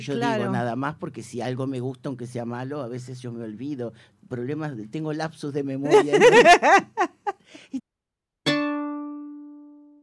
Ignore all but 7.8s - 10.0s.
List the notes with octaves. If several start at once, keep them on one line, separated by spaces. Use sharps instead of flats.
D4 A5 C#6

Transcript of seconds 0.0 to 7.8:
yo claro. digo nada más porque si algo me gusta aunque sea malo, a veces yo me olvido. Problemas, tengo lapsus de memoria. ¿no? y